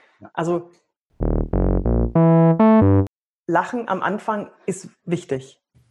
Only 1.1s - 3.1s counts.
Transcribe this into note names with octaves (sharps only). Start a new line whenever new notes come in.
D#1
F#1
A#1
E3
A3
G2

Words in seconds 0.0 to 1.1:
Also